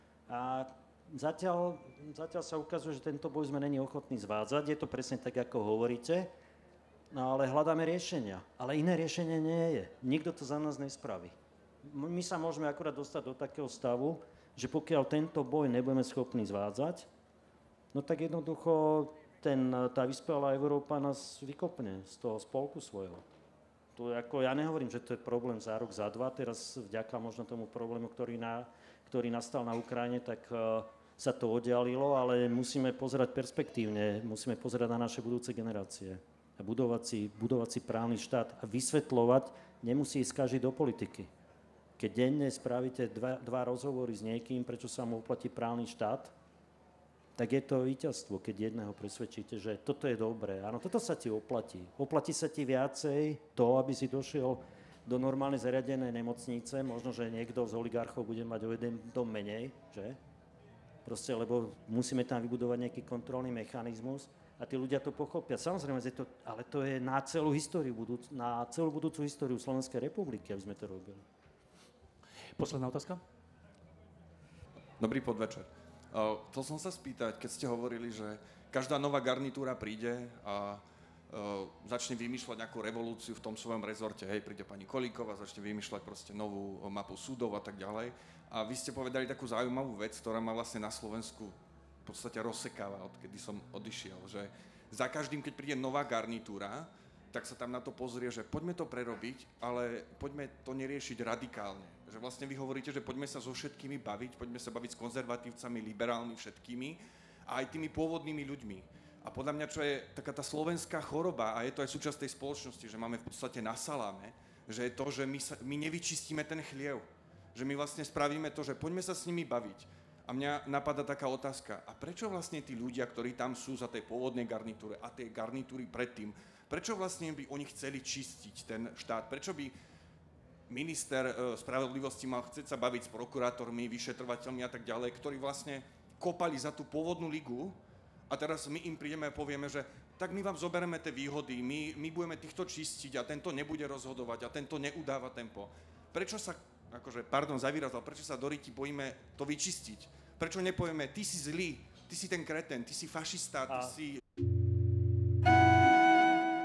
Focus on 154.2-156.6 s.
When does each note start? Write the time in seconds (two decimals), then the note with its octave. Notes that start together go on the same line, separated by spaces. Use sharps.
154.39 F#2 A#2
155.44 E4 F#5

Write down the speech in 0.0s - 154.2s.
A zatiaľ, zatiaľ sa ukazuje, že tento boj sme není ochotní zvádzať. Je to presne tak, ako hovoríte. No ale hľadáme riešenia. Ale iné riešenie nie je. Nikto to za nás nespraví. My sa môžeme akurát dostať do takého stavu, že pokiaľ tento boj nebudeme schopní zvádzať, no tak jednoducho ten, tá vyspelá Európa nás vykopne z toho spolku svojho. To ako, ja nehovorím, že to je problém za rok, za dva, teraz vďaka možno tomu problému, ktorý, na, ktorý nastal na Ukrajine, tak uh, sa to oddialilo, ale musíme pozerať perspektívne, musíme pozerať na naše budúce generácie a budovať si, budovať si právny štát a vysvetľovať, nemusí ísť každý do politiky. Keď denne spravíte dva, dva rozhovory s niekým, prečo sa mu oplatí právny štát, tak je to víťazstvo, keď jedného presvedčíte, že toto je dobré. Áno, toto sa ti oplatí. Oplatí sa ti viacej to, aby si došiel do normálne zariadenej nemocnice, možno, že niekto z oligarchov bude mať o jeden dom menej, že? Proste, lebo musíme tam vybudovať nejaký kontrolný mechanizmus a tí ľudia to pochopia. Samozrejme, že to, ale to je na celú históriu, budúc, na celú budúcu históriu Slovenskej republiky, aby sme to robili. Posledná otázka? Dobrý podvečer. Uh, chcel som sa spýtať, keď ste hovorili, že každá nová garnitúra príde a začne vymýšľať nejakú revolúciu v tom svojom rezorte, hej, príde pani Kolíková, začne vymýšľať proste novú mapu súdov a tak ďalej. A vy ste povedali takú zaujímavú vec, ktorá ma vlastne na Slovensku v podstate rozsekáva, odkedy som odišiel, že za každým, keď príde nová garnitúra, tak sa tam na to pozrie, že poďme to prerobiť, ale poďme to neriešiť radikálne. Že vlastne vy hovoríte, že poďme sa so všetkými baviť, poďme sa baviť s konzervatívcami, liberálmi, všetkými a aj tými pôvodnými ľuďmi. A podľa mňa, čo je taká tá slovenská choroba, a je to aj súčasť tej spoločnosti, že máme v podstate na saláme, že je to, že my, sa, my nevyčistíme ten chliev. Že my vlastne spravíme to, že poďme sa s nimi baviť. A mňa napadá taká otázka, a prečo vlastne tí ľudia, ktorí tam sú za tej pôvodnej garnitúre a tie garnitúry predtým, Prečo vlastne by oni chceli čistiť ten štát? Prečo by minister e, spravodlivosti mal chcieť sa baviť s prokurátormi, vyšetrovateľmi a tak ďalej, ktorí vlastne kopali za tú pôvodnú ligu a teraz my im prídeme a povieme, že tak my vám zoberieme tie výhody, my, my budeme týchto čistiť a tento nebude rozhodovať a tento neudáva tempo. Prečo sa, akože, pardon za výraz, ale prečo sa do ryti bojíme to vyčistiť? Prečo nepovieme, ty si zlý, ty si ten kreten, ty si fašista, ty a, si